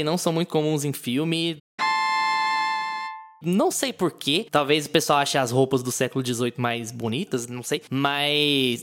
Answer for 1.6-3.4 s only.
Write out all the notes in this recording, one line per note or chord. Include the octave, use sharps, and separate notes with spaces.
A5 C6